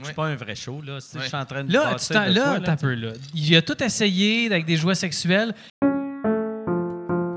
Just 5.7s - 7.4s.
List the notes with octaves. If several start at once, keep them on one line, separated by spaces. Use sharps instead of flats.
C#4
A3
F3
F3